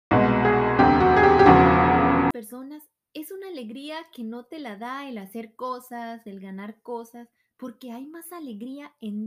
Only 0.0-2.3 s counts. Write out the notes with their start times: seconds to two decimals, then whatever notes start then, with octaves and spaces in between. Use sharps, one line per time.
0.11 C2 B2 G#3 F#4
0.45 G#4
0.78 E1 D2 C3 G4
1.00 F#4
1.17 G#4
1.23 G4
1.39 G4
1.46 E1 E2 C#3 F3 F#4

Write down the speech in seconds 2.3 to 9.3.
personas es una alegría que no te la da el hacer cosas, el ganar cosas, porque hay más alegría en